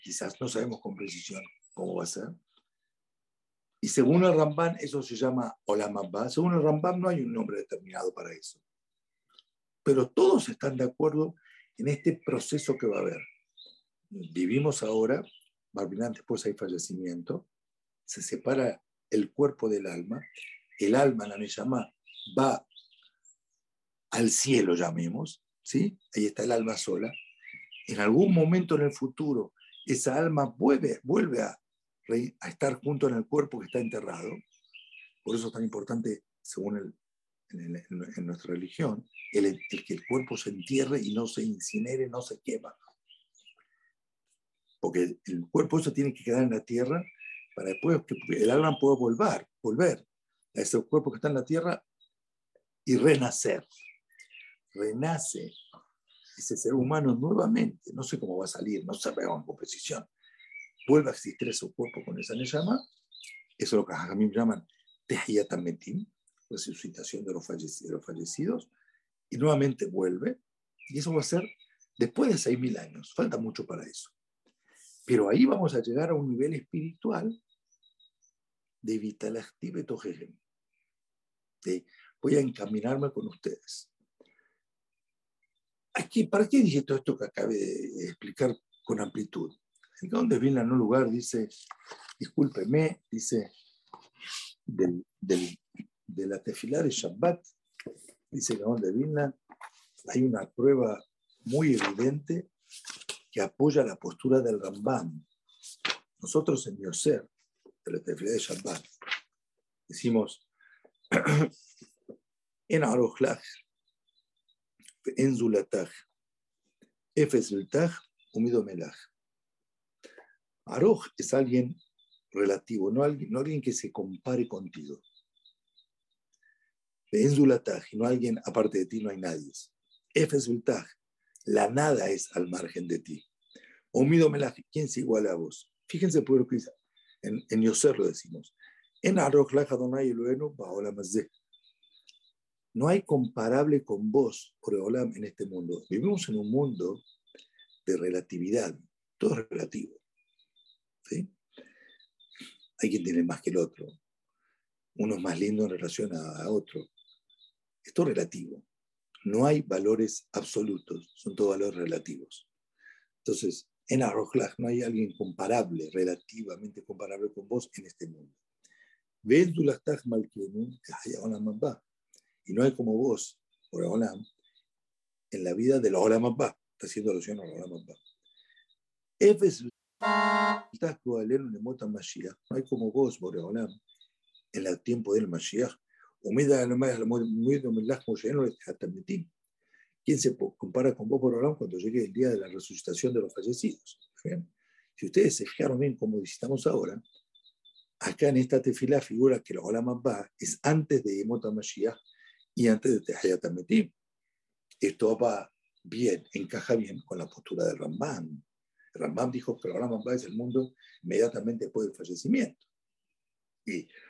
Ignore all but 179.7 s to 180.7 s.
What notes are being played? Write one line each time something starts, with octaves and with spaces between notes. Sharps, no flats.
G#3 A3 F5 A#5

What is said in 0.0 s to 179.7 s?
quizás, no sabemos con precisión cómo va a ser. Y según el Ramban, eso se llama Olamabba. Según el Ramban, no hay un nombre determinado para eso. Pero todos están de acuerdo en este proceso que va a haber. Vivimos ahora, Barbinan después hay fallecimiento, se separa el cuerpo del alma, el alma, la llama va al cielo, llamemos, ¿sí? Ahí está el alma sola. En algún momento en el futuro, esa alma vuelve, vuelve a a estar junto en el cuerpo que está enterrado. Por eso es tan importante, según en, nuestra religión, el, que el cuerpo se entierre y no se incinere, no se quema. Porque el cuerpo eso tiene que quedar en la tierra para después que el alma pueda volver, volver a ese cuerpo que está en la tierra y renacer. Renace ese ser humano nuevamente. No sé cómo va a salir, no sabemos con precisión vuelva a existir ese cuerpo con esa Neshama, eso es lo que Hajamim llaman Tehiyatametim, resucitación de los, fallecidos, de los fallecidos, y nuevamente vuelve, y eso va a ser después de 6.000 años, falta mucho para eso. Pero ahí vamos a llegar a un nivel espiritual de Vitalactive. De voy a encaminarme con ustedes. Aquí, ¿Para qué dije todo esto que acabé de explicar con amplitud? En donde Vilna en un lugar dice, discúlpeme, dice, del, de la tefilá de Shabbat, dice Gaón de Vilna, hay una prueba muy evidente que apoya la postura del Rambam. Nosotros en Yoser, de la tefilá de Shabbat, decimos, en Arojlach, en Zulatach, Efes Humido Melach. Aroj es alguien relativo, no alguien, no alguien que se compare contigo. En Zulatach, y no alguien aparte de ti, no hay nadie. Efes la nada es al margen de ti. Humido Melach, ¿quién se iguala a vos? Fíjense por en, en lo decimos. En Aroj Lach Adonai Elohenu, Baolam no hay comparable con vos, Olam, en este mundo. Vivimos en un mundo de relatividad. Todo es relativo. Hay quien tiene más que el otro. Uno es más lindo en relación a, otro. Esto es relativo. No hay valores absolutos, son todos valores relativos. Entonces, en Arrojlaj no hay alguien comparable, relativamente comparable con vos en este mundo. Y no hay como vos, por Olam, en la vida de la Olam Abba. Está haciendo alusión a la Olam Abba.